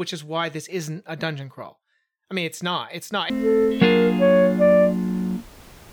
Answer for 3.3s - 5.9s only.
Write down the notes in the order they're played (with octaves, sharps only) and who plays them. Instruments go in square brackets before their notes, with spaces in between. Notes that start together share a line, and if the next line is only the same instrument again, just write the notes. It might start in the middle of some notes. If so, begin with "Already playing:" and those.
Already playing: [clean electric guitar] A3 C4
[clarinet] A4
[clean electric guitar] F#3 A#3 D4 F4 G#4 [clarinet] A#4
[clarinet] C#5
D5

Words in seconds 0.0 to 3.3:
Which is why this isn't a dungeon crawl. I mean, it's not. It's not.